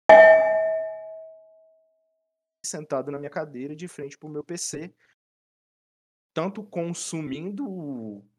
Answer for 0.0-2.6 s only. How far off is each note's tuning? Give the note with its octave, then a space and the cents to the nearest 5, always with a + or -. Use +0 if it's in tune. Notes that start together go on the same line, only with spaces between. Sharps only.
E5 -45 G#5 +25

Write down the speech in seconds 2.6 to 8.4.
sentado na minha cadeira, de frente para o meu PC, tanto consumindo